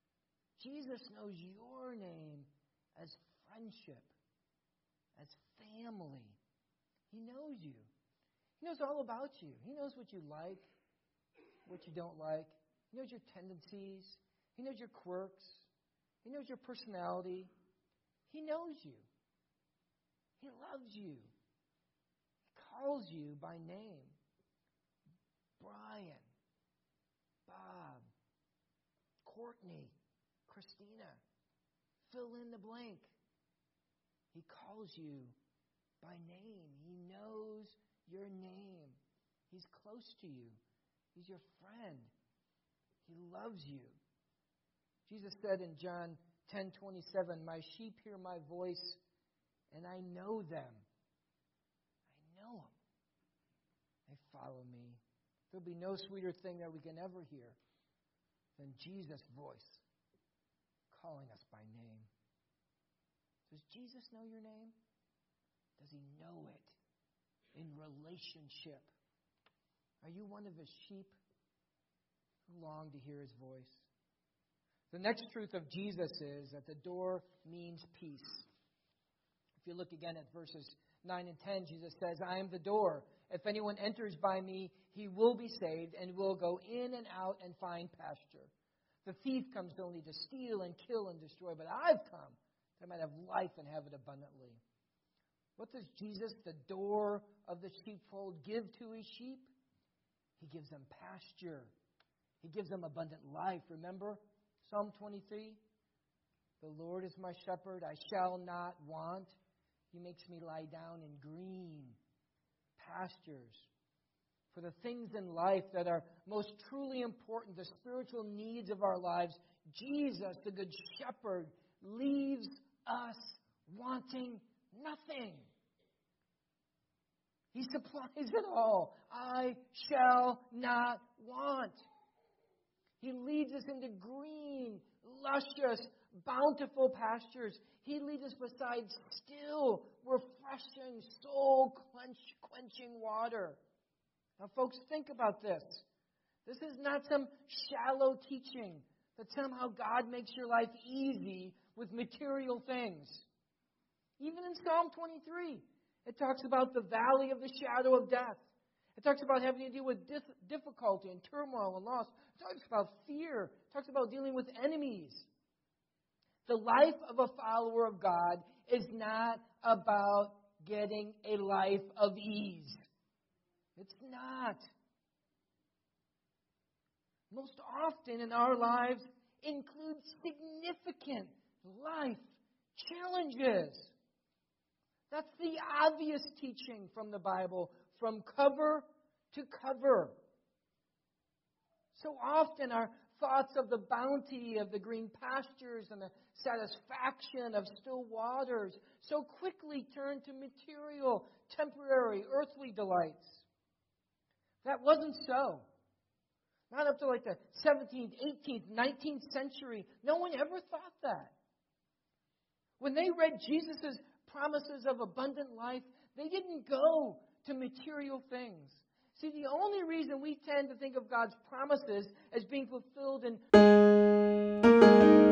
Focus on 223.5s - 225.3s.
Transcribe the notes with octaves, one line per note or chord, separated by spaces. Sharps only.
G#3 G#4
A#3 A#4
G#3 G#4
D#4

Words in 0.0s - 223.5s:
Jesus knows your name as friendship, as family. He knows you. He knows all about you. He knows what you like, what you don't like. He knows your tendencies. He knows your quirks. He knows your personality. He knows you. He loves you. He calls you by name. Brian, Bob, Courtney, Christina. Fill in the blank. He calls you by name. He knows your name. He's close to you. He's your friend. He loves you. Jesus said in John 10:27, "My sheep hear my voice, and I know them. I know them. They follow me. There'll be no sweeter thing that we can ever hear than Jesus' voice calling us by name. Does Jesus know your name? Does he know it? in relationship. Are you one of his sheep who long to hear his voice? The next truth of Jesus is that the door means peace. If you look again at verses 9 and 10, Jesus says, I am the door. If anyone enters by me, he will be saved and will go in and out and find pasture. The thief comes only to steal and kill and destroy, but I've come that I might have life and have it abundantly. What does Jesus, the door of the sheepfold, give to his sheep? He gives them pasture. He gives them abundant life. Remember Psalm 23? The Lord is my shepherd, I shall not want. He makes me lie down in green pastures. For the things in life that are most truly important, the spiritual needs of our lives, Jesus, the Good Shepherd, leaves us wanting nothing. He supplies it all. I shall not want. He leads us into green, luscious, bountiful pastures. He leads us beside still, refreshing, soul quenching water. Now, folks, think about this. This is not some shallow teaching that somehow God makes your life easy with material things. Even in Psalm 23, it talks about the valley of the shadow of death. It talks about having to deal with difficulty and turmoil and loss. It talks about fear. It talks about dealing with enemies. The life of a follower of God is not about getting a life of ease. It's not. Most often in our lives include significant life challenges. That's the obvious teaching from the Bible, from cover to cover. So often our thoughts of the bounty of the green pastures and the satisfaction of still waters so quickly turn to material, temporary, earthly delights. That wasn't so. Not up to like the 17th, 18th, 19th century. No one ever thought that. When they read Jesus' promises of abundant life, they didn't go to material things. See, the only reason we tend to think of God's promises as being fulfilled in